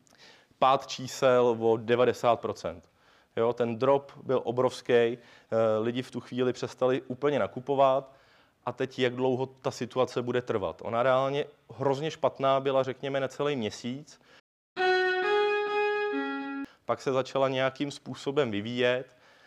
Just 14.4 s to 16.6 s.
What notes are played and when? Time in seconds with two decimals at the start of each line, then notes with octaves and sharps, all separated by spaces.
14.77 F#4
15.22 G#4
15.66 G#4
16.12 C#4